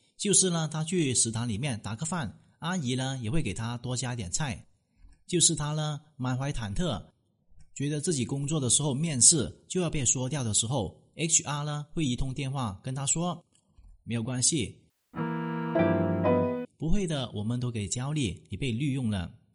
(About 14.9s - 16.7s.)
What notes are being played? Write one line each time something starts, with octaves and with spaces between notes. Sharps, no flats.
E3 A#3
G2 F3 E4 G4
B3 B4 D#5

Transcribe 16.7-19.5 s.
不会的，我们都给焦虑，你被利用了。